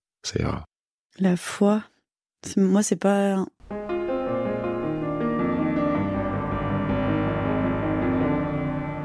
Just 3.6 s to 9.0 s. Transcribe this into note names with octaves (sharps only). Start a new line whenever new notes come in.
G#3
F4
C4
A#2
G#3
F4
D#3
D4
A#3
F2
D#3
D4
G2
G#1
D3
G#1
G2
G#1
D#3
F2
G#3
F2
D#3
F2
D3